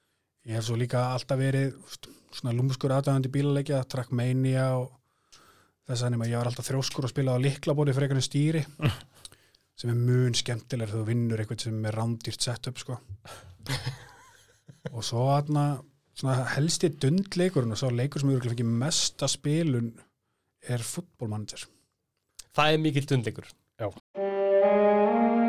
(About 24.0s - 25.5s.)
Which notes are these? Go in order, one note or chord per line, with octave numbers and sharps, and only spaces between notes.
G3
G#3
A#3